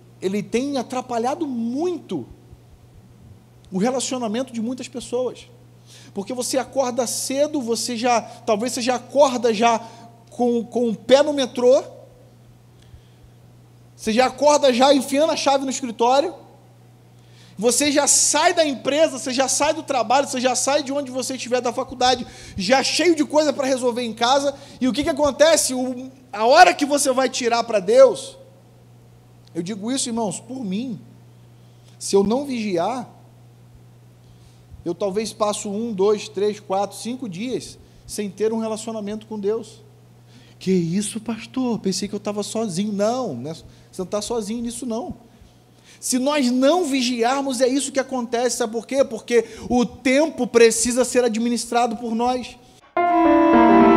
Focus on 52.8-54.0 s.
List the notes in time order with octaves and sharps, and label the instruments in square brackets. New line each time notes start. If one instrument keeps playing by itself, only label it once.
[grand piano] F4
[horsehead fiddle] E4
[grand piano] D4
A#3
G3
A3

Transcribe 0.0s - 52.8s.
ele tem atrapalhado muito o relacionamento de muitas pessoas. Porque você acorda cedo, você já, talvez você já acorda já com, com o pé no metrô, você já acorda já enfiando a chave no escritório, você já sai da empresa, você já sai do trabalho, você já sai de onde você estiver da faculdade, já cheio de coisa para resolver em casa. E o que, que acontece? O, a hora que você vai tirar para Deus, eu digo isso, irmãos, por mim. Se eu não vigiar, eu talvez passo um, dois, três, quatro, cinco dias sem ter um relacionamento com Deus. Que isso, pastor? Pensei que eu estava sozinho. Não, né? você não está sozinho nisso, não. Se nós não vigiarmos, é isso que acontece. Sabe por quê? Porque o tempo precisa ser administrado por nós.